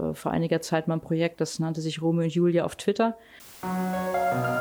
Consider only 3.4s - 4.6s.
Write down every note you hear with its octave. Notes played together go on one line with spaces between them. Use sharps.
F#3
C#5
F5
B2
F6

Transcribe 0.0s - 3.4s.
vor einiger Zeit mal ein Projekt, das nannte sich Romeo und Julia auf Twitter.